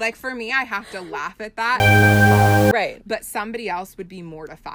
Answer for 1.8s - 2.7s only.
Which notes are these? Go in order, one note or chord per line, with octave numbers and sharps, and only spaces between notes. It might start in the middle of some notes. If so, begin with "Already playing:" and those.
Already playing: G#2 G5
G#2
G#2